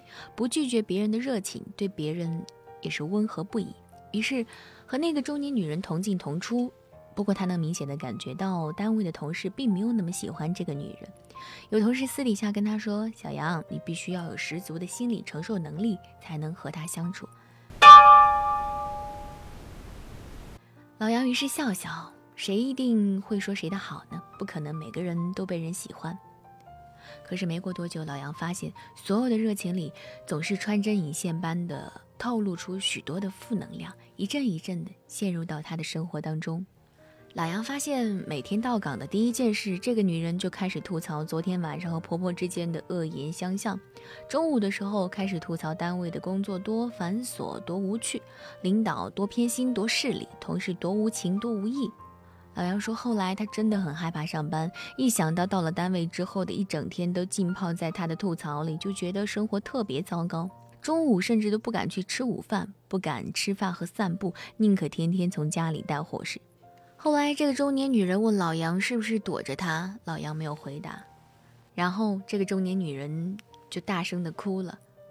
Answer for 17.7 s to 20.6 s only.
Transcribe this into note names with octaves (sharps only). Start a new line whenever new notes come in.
D5 G#5 D6 F6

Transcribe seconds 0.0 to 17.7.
不拒绝别人的热情，对别人也是温和不已。于是，和那个中年女人同进同出。不过，他能明显的感觉到，单位的同事并没有那么喜欢这个女人。有同事私底下跟他说：“小杨，你必须要有十足的心理承受能力，才能和她相处。”